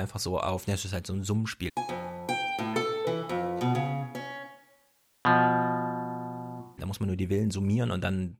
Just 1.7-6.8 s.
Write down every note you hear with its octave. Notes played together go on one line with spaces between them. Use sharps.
G#5
F2
G5
A2
A4
E3
F2
B2
C#3
C#4
B2 F3